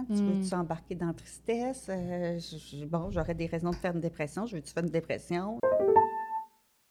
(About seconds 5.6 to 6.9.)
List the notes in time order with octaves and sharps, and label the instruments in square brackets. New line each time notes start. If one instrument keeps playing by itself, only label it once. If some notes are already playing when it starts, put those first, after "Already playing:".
[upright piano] C5
D#5
G4
A4
A5